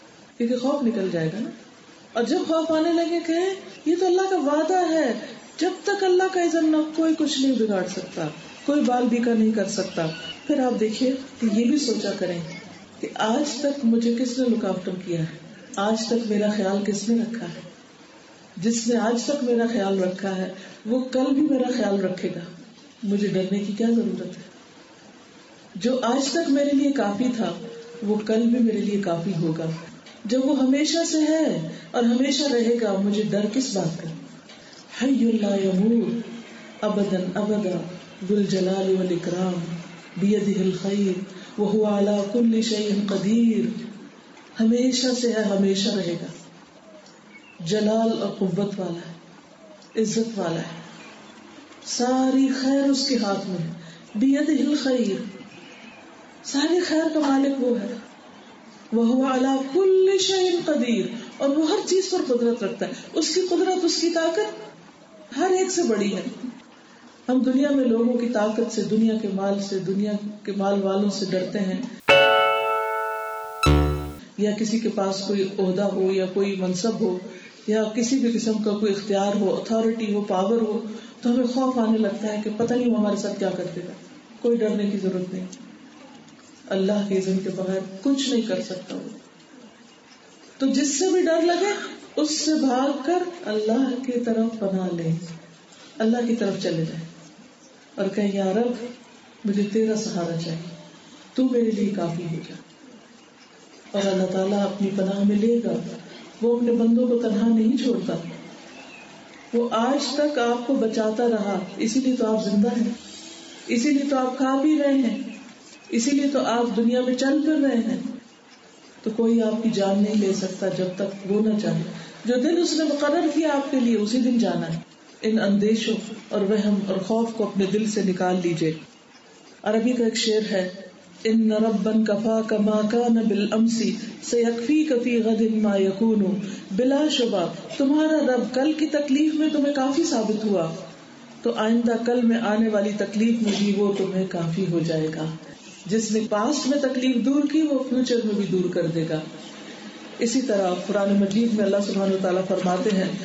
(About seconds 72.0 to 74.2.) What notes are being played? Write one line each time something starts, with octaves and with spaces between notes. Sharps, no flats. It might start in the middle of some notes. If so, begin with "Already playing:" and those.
A4 C#5 E5 F#5
D2 E6